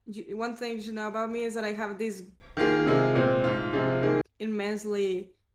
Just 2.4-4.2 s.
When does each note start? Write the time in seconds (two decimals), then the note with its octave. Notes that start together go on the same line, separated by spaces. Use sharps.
2.57 D#3 A#3 F4 G#4
2.86 C3 G#3 F4 G#4
3.15 A#2 G#3 C4
3.44 G#2 G#3 F4
3.73 C3 F3 G#3 F4 G#4
4.02 D#3 A#3 D#4 G#4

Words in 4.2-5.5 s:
immensely